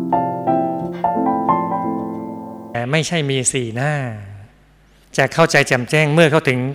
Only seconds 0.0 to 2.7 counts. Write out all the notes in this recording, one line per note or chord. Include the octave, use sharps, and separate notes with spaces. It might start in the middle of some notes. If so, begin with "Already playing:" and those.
Already playing: C3 F3 C4 E4
C3 F5 A5
F3 C4 E4 E5 G5
F3
F5 A5
A3 C4 E4
G5 B5
F3 A5 C6
G5 B5
A3 C4 E4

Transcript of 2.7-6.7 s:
ไม่ใช่มีสี่หน้าจะเข้าใจแจ่มแจ้งเมื่อเข้าถึง